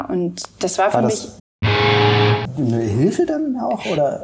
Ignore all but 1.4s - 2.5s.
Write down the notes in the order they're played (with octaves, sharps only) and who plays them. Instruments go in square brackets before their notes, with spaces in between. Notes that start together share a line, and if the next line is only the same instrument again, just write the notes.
[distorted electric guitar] A2 G#4